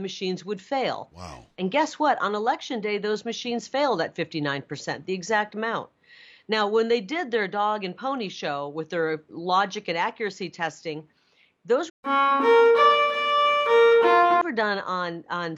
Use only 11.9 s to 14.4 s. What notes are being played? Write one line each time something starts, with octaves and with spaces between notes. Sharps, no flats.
C#4
A#4
D5
D5
A#4
F4